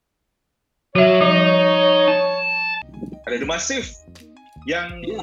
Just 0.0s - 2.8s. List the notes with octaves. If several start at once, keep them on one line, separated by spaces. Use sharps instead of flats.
F#3 F#4 C#5 E5
F3 G3 D#4
A5